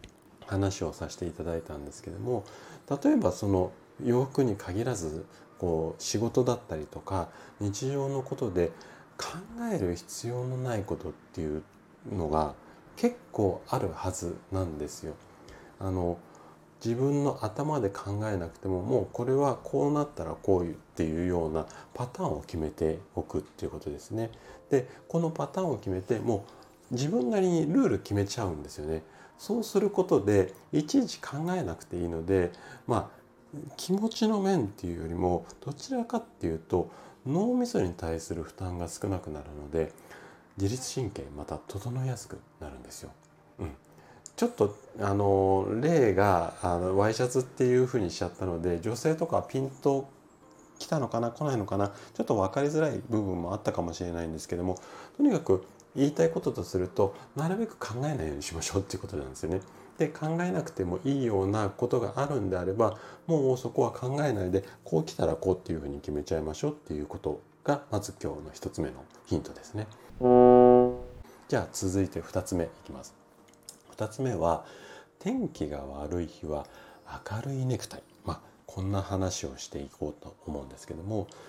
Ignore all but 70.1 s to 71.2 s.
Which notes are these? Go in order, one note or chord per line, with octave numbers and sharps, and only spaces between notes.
B2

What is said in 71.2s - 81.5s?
じゃあ続いて2つ目いきます。2つ目は 天気が悪い日は明るいネクタイ。まあこんな話をしていこうと思うんですけども